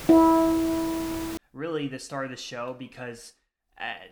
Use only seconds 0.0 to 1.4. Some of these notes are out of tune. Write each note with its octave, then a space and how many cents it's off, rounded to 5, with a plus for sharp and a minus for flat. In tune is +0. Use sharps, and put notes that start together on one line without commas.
E4 -15